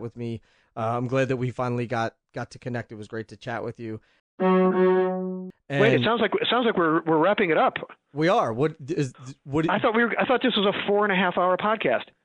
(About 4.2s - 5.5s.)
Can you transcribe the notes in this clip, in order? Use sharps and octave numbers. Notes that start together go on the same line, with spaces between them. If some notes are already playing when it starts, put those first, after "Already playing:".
F#3
F#3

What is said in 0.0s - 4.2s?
with me. Uh, I'm glad that we finally got got to connect. It was great to chat with you.